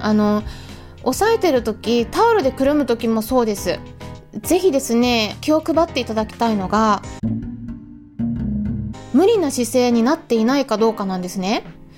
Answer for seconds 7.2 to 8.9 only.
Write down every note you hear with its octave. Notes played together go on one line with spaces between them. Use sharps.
A2 C#4
B3
D4
D2 A#2
C2 G#3
C2 G#2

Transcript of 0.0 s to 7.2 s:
あの、押さえてる時、タオルでくるむ時もそうです。ぜひですね、気を配っていただきたいのが、